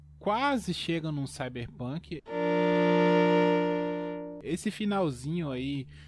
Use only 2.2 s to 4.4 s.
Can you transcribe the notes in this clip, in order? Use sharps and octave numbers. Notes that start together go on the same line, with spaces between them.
F3 D4 A#4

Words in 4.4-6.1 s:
Esse finalzinho aí